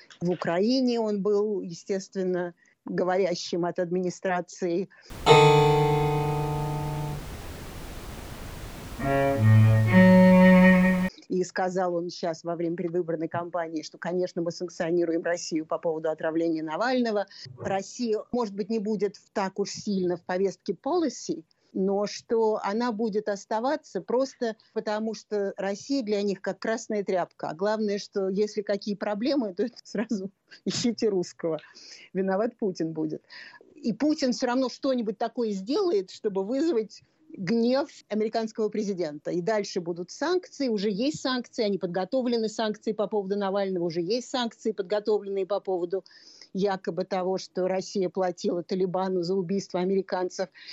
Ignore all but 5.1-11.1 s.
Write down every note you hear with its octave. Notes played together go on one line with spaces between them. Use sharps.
D3 D#3
C#3
A2
F#3